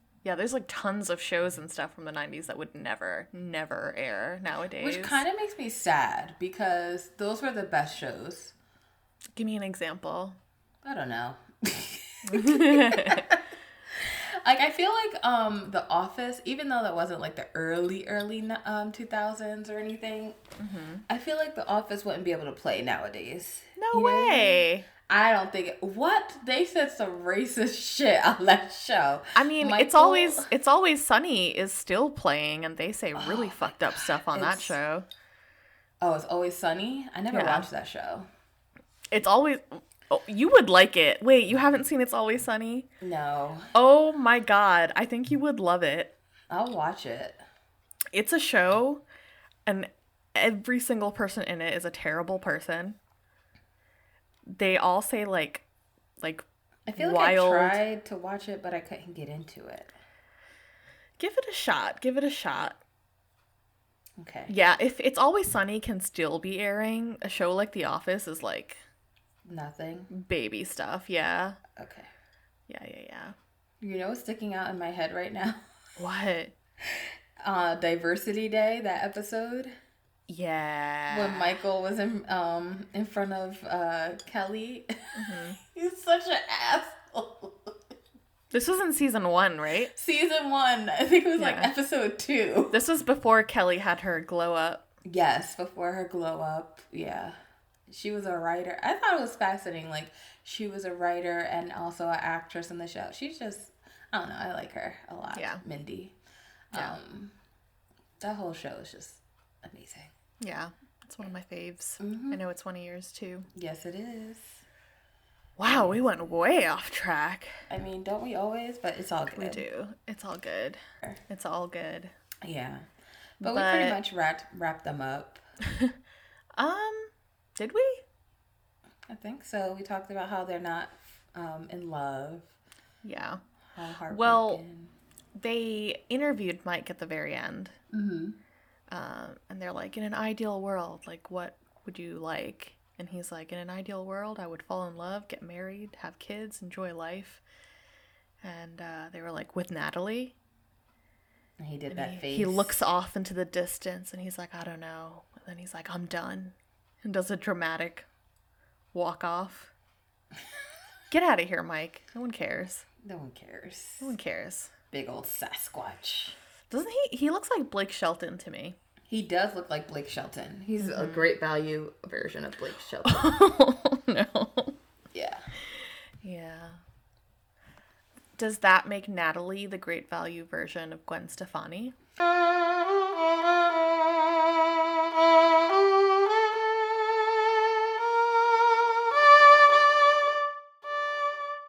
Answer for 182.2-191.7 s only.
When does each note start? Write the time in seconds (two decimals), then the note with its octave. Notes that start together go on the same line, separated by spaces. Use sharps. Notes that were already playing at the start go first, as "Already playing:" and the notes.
Already playing: F4
182.87 G4
183.15 E4
183.44 F4
183.72 E4
185.14 E4
185.72 G4
186.29 A4
186.57 A4
188.00 A#4
189.14 D5
189.72 D5
190.86 D5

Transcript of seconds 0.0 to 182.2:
Yeah, there's like tons of shows and stuff from the 90s that would never, never air nowadays. Which kind of makes me sad because those were the best shows. Give me an example. I don't know. like I feel like um The Office, even though that wasn't like the early early um 2000s or anything, I feel like The Office wouldn't be able to play nowadays. No know I mean? I don't think it, what they said some racist shit on that show. I mean, it's always it's always sunny is still playing and they say oh really fucked up stuff on that show. Oh, it's always sunny. I never Yeah. watched that show. It's always oh, you would like it. Wait, you haven't seen It's Always Sunny? No, Oh my god, I think you would love it. I'll watch it. It's a show and every single person in it is a terrible person. They all say like like I feel Wild. like I tried to watch it, but I couldn't get into it. give it a shot. Give it a shot. Okay. Yeah, if It's Always Sunny can still be airing, a show like The Office is like Nothing. baby stuff. Yeah. Okay. Yeah, yeah, yeah. You know what's sticking out in my head right now? What? Uh Diversity Day, that episode. Yeah. When Michael was in um in front of uh Kelly. Mm-hmm. He's such an asshole. This was in season one, right? Season one. I think it was like episode two. This was before Kelly had her glow up. Yes, before her glow up. Yeah. She was a writer. I thought it was fascinating. Like she was a writer and also an actress in the show. She's just I don't know, I like her a lot. Yeah. Mindy. Yeah. Um that whole show is just amazing. Yeah. It's one of my faves. Mm-hmm. I know it's one of yours too. Yes it is. Wow, we went way off track. I mean, don't we always? But it's all good. We do. It's all good. It's all good. Yeah. But, we pretty much wrapped wrapped them up. Um, did we? I think so. We talked about how they're not um, in love. Yeah. How heartbroken. Well- They interviewed Mike at the very end. Mm-hmm. Um, and they're like, in an ideal world, like, what would you like? And he's like, in an ideal world, I would fall in love, get married, have kids, enjoy life. And uh, they were like, with Natalie. He did that he, face. he looks off into the distance and he's like, I don't know. And then he's like, I'm done. And does a dramatic walk off. Get out of here, Mike. No one cares. No one cares. No one cares. Big old Sasquatch. Doesn't he? He looks like Blake Shelton to me. He does look like Blake Shelton. He's a Mm-hmm. great value version of Blake Shelton. oh, no. yeah. Yeah. Does that make Natalie the great value version of Gwen Stefani?